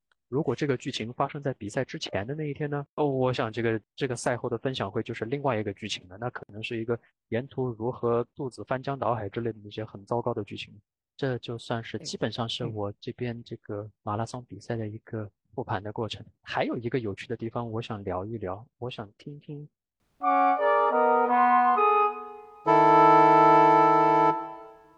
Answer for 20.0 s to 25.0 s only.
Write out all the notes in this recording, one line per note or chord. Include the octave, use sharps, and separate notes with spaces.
C#4 F#5 D6
G#4 A#4 D5
B3 A#4 D#5
B3 C6
G#4 A4 D#6
D#3 E4 A4